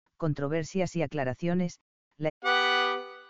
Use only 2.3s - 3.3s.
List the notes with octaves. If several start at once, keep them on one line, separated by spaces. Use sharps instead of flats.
B3 G4 F#5